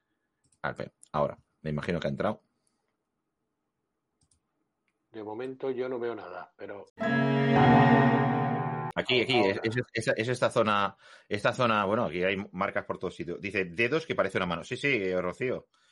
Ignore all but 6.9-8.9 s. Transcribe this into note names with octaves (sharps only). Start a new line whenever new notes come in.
C#3 A#3 E5 G#6
D#2 B2 F#5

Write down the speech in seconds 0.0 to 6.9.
Al pen. Ahora, me imagino que ha entrado. De momento yo no veo nada, pero...